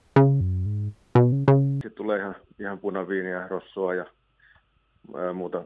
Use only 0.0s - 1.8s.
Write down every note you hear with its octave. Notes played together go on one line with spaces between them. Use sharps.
C#3
F#2
G#2
B2
C#3
C#3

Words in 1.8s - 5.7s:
sitten tulee ihan, ihan punaviiniä, rossoa ja ää, muuta,